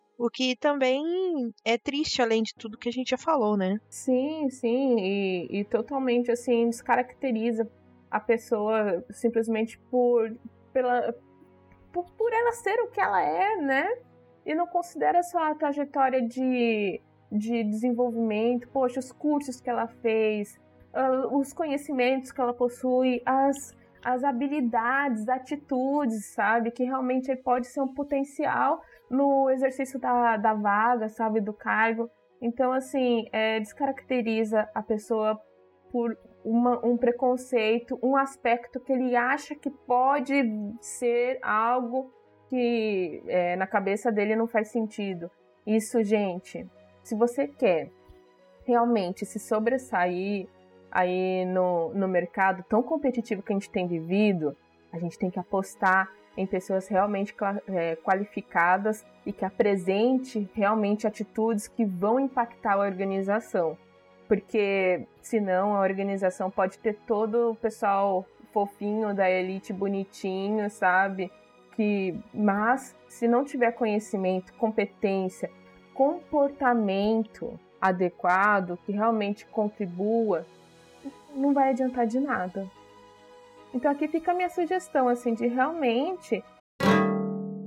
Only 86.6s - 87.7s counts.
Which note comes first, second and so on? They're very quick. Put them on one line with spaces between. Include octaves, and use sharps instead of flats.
C#4 G3 A3 A#3 D#3